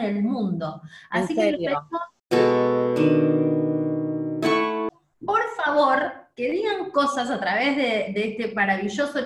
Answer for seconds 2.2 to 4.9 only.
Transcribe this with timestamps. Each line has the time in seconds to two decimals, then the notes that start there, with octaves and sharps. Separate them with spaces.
2.31 B2 G#3 F#4 A4
2.96 D#3 D4
4.42 A3 E4 F#5 C#6